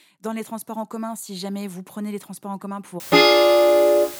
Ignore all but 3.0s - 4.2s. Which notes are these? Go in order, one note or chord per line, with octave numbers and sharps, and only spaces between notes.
D4 F4 G#4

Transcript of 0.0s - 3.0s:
Dans les transports en commun, si jamais vous prenez les transports en commun pour vous